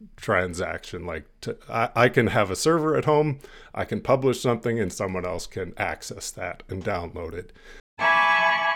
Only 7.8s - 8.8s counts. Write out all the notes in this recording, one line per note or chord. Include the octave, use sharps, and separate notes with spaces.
E5 G#5 A5 B5 C#6 D6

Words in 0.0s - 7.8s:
transaction. Like to, I, I can have a server at home, I can publish something, and someone else can access that and download it